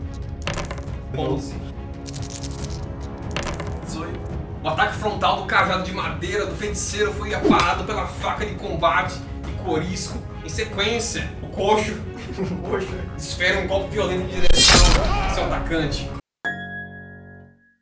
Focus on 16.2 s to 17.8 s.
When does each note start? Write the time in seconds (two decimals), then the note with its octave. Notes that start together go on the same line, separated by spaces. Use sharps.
16.45 F#1 F5 G#6 A#6